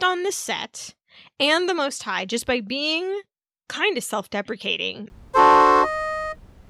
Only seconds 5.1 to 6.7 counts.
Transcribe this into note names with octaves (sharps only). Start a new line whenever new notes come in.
D4 F#4 A4 C5
D#5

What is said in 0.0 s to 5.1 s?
on the set and the most high just by being kind of self deprecating